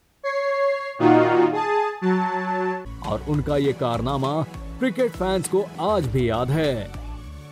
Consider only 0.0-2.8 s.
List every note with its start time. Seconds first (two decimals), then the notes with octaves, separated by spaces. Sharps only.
0.23 C#5 C7
0.99 A#2 D#3 D#4 F4 F#4
1.52 G#4 A5 D#6
2.01 F#3 A5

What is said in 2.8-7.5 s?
और उनका ये कारनामा क्रिकेट फैंस को आज भी याद है।